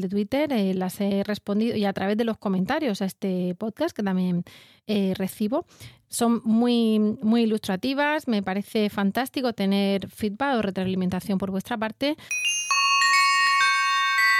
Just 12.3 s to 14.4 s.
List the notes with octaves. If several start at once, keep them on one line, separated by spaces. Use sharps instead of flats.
D#7
F7
C#6
A#6
C#7
A#6
G6
B6